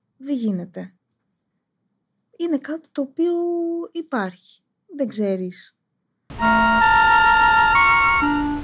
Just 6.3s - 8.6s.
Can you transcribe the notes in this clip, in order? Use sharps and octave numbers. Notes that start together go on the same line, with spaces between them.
A3 A#5 F6
A5
C#6
D4